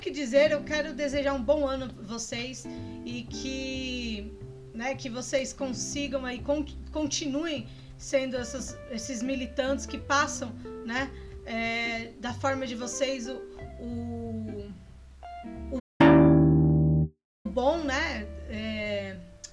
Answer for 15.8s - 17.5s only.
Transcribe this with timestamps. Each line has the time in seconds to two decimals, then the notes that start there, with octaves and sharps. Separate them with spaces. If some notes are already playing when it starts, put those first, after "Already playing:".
16.00 D#2 C#4 E4 D5 A#5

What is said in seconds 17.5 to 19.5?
bom, né? É,